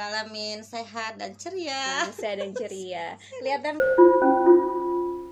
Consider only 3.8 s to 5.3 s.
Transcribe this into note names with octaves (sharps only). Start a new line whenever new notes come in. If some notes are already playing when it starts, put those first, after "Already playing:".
Already playing: C5
F4
C#4
F4